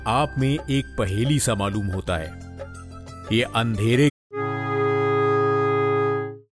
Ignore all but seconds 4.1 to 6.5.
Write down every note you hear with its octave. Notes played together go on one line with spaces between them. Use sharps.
A2 C#3 C#4 G#4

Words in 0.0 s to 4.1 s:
आप में एक पहेली सा मालूम होता है। ये अंधेरे